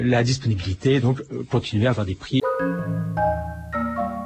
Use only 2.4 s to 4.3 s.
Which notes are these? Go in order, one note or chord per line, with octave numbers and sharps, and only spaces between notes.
A4 A#4 C5 B5 D#6 F#6
F3 C#4 G#6
A2 D#3 E3
D#2 D#5 G#5 G6
A#3 D5 E6 F6 A#6
G3 D5 F5 C#6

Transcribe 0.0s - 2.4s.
la disponibilité, donc euh, continuer à avoir des prix